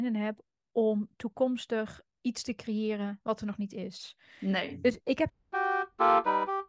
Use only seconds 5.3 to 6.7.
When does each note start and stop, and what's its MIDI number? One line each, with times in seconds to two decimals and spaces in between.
5.53 5.82 66
5.53 5.82 67
5.53 5.82 79
6.00 6.18 58
6.00 6.18 65
6.00 6.18 67
6.00 6.18 69
6.25 6.43 55
6.25 6.43 63
6.25 6.43 71
6.47 6.60 67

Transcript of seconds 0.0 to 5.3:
in heb om toekomstig iets te creëren wat er nog niet is. Nee. Dus ik heb